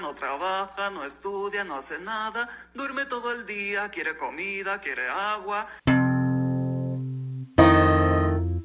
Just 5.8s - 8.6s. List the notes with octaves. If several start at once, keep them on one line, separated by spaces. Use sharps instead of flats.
F2 C3 C4
F2 D#3 A3 C4 E4 D#5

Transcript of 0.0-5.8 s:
no trabaja, no estudia, no hace nada, duerme todo el día, quiere comida, quiere agua,